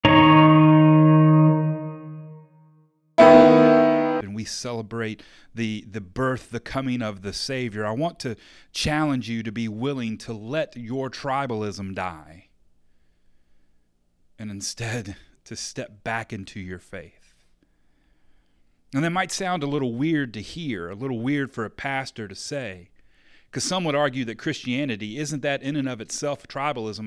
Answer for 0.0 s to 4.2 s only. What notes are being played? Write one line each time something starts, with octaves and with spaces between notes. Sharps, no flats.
D#3 D#4 C#5 A#5
D#3 B3 E4